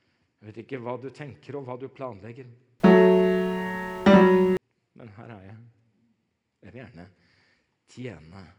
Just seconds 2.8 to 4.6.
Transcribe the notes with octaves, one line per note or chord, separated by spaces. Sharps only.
F#3 A3
G3
F#3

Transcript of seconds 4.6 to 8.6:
men her er jeg. Jeg vil gjerne tjene